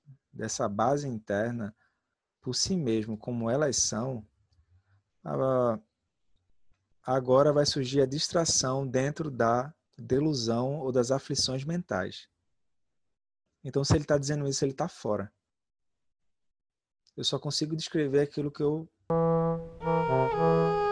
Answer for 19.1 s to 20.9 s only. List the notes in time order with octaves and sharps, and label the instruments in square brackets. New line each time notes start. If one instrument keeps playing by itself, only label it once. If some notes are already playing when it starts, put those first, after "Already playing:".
Already playing: [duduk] E3
[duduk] E3 [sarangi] A#4
[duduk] C3
[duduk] E3 [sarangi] G#4